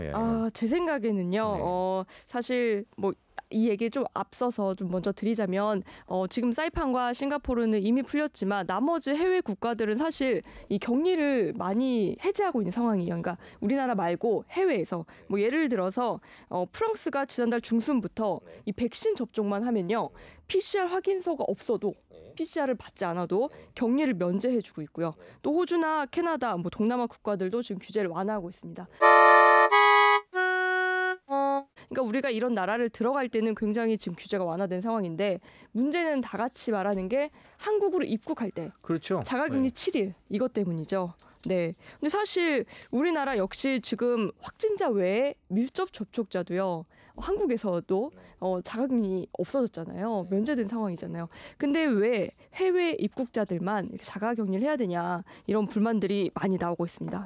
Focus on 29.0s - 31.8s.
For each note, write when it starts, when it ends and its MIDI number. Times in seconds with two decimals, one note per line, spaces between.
29.01 29.65 65
29.01 29.65 69
29.01 29.65 74
29.01 29.65 75
29.72 30.16 68
29.72 30.16 83
29.72 30.16 85
30.35 31.12 66
31.30 31.58 61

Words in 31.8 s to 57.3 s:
그러니까 우리가 이런 나라를 들어갈 때는 굉장히 지금 규제가 완화된 상황인데 문제 는 다 같이 말하는 게 한국으로 입국할 때 그렇죠. 자가격리 네. 7일 이것 때문이죠. 네. 근데 사실 우리나라 역시 지금 확진자 외에 밀접 접촉자도요. 한국에서도 어, 자가격리 없어졌잖아요. 면제된 상황이잖아요. 근데 왜 해외 입국자들만 자가격리를 해야 되냐 이런 불만들이 많이 나오고 있습니다.